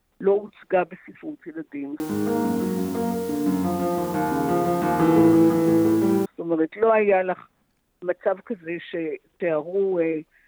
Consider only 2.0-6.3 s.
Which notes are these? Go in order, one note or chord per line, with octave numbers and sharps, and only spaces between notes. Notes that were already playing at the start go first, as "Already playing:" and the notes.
Already playing: D#3
G#2
A#3
F#2
F#3
F#2
A#3
A#3
D3
F#2
F3
F3
D#2
D#2
C#3
F3
F3
D#2
E3
A2
E3
E3
A2
A2
G3